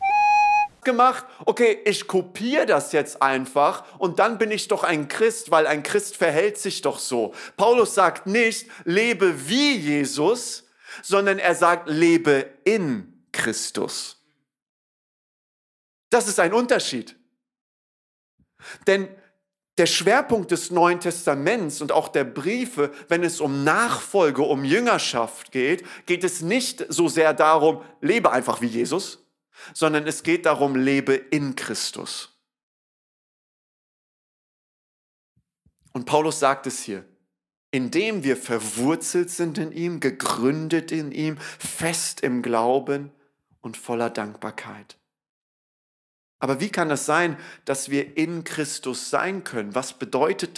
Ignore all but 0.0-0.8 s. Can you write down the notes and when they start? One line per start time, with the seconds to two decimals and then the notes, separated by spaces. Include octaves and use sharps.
0.02 G5
0.11 G#5